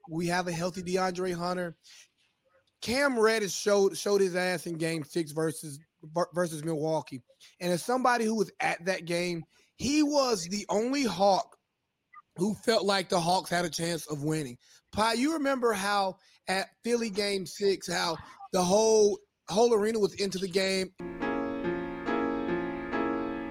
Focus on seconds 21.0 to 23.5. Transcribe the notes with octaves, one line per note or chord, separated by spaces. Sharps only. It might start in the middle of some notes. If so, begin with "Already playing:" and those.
Already playing: F3 A#3 C#4 E4
A#3 C#4 E4 G#4
F3
A#3 C#4 E4 G#4
F3
A#3 C#4 E4 G#4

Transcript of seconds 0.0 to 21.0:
We have a healthy DeAndre Hunter. Cam Reddish showed showed his ass in game six versus versus Milwaukee. And as somebody who was at that game, he was the only Hawk who felt like the Hawks had a chance of winning. Pie, you remember how at Philly game six, how the whole whole arena was into the game.